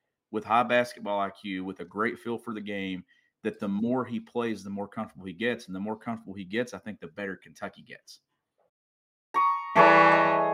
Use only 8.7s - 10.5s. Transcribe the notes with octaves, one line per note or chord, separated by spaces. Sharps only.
A#5 C#6 D#6
E3 G3 A3 G#4 C#5
D#5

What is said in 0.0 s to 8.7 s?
with high basketball IQ, with a great feel for the game. That the more he plays, the more comfortable he gets, and the more comfortable he gets, I think the better Kentucky gets.